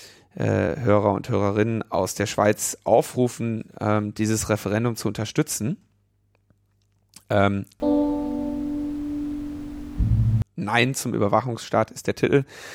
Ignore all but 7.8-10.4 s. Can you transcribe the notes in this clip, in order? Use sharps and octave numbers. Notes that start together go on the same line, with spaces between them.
B3 D4
B1 A2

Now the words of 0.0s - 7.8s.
äh, Hörer und Hörerinnen aus der Schweiz aufrufen, ähm, dieses Referendum zu unterstützen. Ähm,